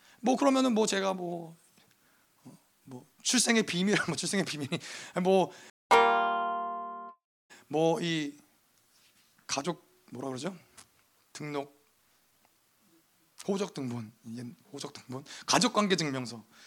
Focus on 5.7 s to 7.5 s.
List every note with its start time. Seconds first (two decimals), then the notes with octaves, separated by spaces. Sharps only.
5.91 G3 A#3 F4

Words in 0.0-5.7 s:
뭐 그러면은 뭐 제가 뭐뭐 뭐 출생의 비밀 뭐 출생의 비밀 뭐